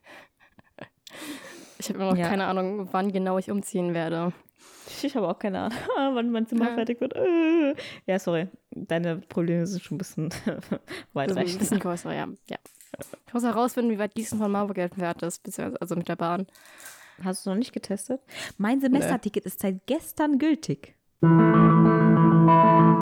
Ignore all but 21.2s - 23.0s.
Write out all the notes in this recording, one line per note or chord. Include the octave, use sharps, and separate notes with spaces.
E3
A3
E3
E3
A3
E3
E3
E3
E4
A3
E3